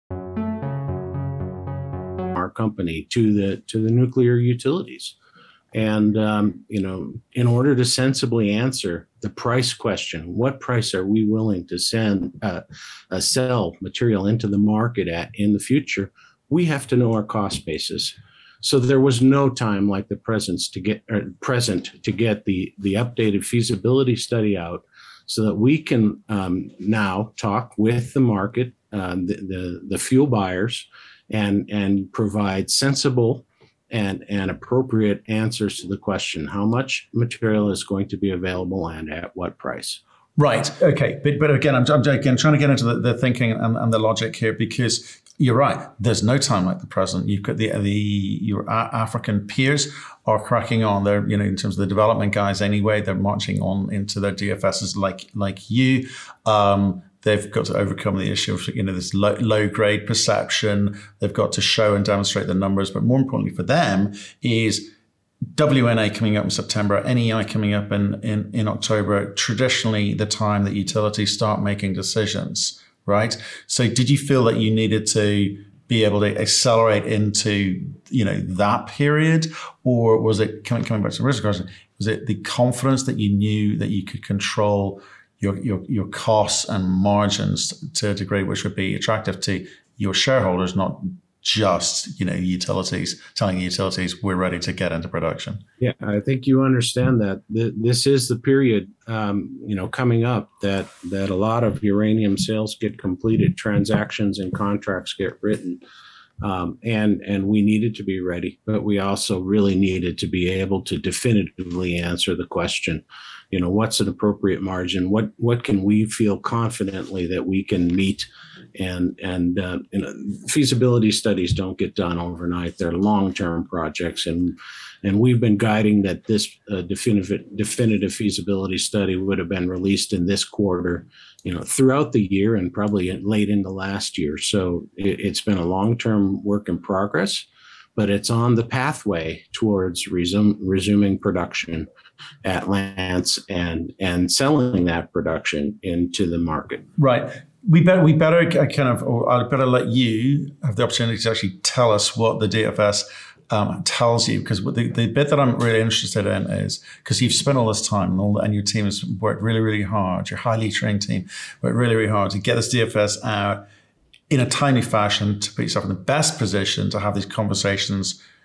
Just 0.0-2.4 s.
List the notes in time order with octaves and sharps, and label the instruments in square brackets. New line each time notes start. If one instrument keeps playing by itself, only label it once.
[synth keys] F#2
A3
C#3
F#2
C#3
F#2
C#3
F#2
F#3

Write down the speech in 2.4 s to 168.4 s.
our company to the to the nuclear utilities. And, um, you know, in order to sensibly answer the price question, what price are we willing to send, uh, uh, sell material into the market at in the future? We have to know our cost basis. So there was no time like the present to get present to get the the updated feasibility study out, so that we can um, now talk with the market, uh, the, the the fuel buyers, and and provide sensible and, and appropriate answers to the question how much material is going to be available and at what price. Right. Okay. But, but again, I'm, I'm again trying to get into the, the thinking and, and, the logic here because you're right. There's no time like the present. You've got the the your African peers are cracking on. They're you know in terms of the development guys anyway. They're marching on into their DFSs like like you. Um, They've got to overcome the issue of you know this low, low grade perception. They've got to show and demonstrate the numbers, but more importantly for them is WNA coming up in September, NEI coming up in, in, in October, traditionally the time that utilities start making decisions, right? So did you feel that you needed to be able to accelerate into you know that period, or was it coming coming back to the risk question? Was it the confidence that you knew that you could control your your your costs and margins to a degree which would be attractive to your shareholders, not just you know utilities telling utilities we're ready to get into production. Yeah i think you understand that. This is the period um, you know coming up that that a lot of uranium sales get completed transactions and contracts get written um, and and we needed to be ready but we also really needed to be able to definitively answer the question you know what's an appropriate margin what what can we feel confidently that we can meet and and uh, you know, feasibility studies don't get done overnight. They're long term projects, and and we've been guiding that this uh, definitive definitive feasibility study would have been released in this quarter, you know, throughout the year and probably late in the last year. So it, it's been a long term work in progress, but it's on the pathway towards resume, resuming production at Lance and and selling that production into the market. Right we better we better kind of or I better let you have the opportunity to actually tell us what the DFS um, tells you because the, the bit that I'm really interested in is because you've spent all this time and, all, and your team has worked really really hard your highly trained team worked really really hard to get this DFS out in a timely fashion to put yourself in the best position to have these conversations